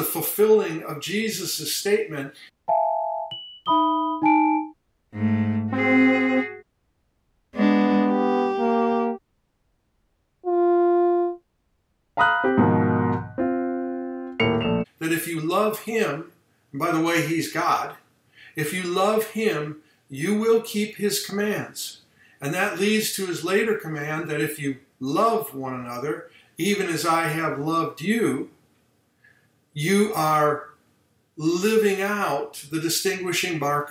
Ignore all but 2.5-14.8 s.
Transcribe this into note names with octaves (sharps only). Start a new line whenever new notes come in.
E5 F5 G#5 A5
F#7
D#4 E5 B5 D#6 G7
D#4 G#5 A5 D7
G#2 A3
C4 F#4 G#4
G#3 B3 D4
G4
A#3
F4
F5 A#5 B5 D#6 F6 F#6
C4 G4
G#2 B2 D#3 F3
C4 F4
D#1 A2 A#3 C#7 F7
A#1 A3 E7 F7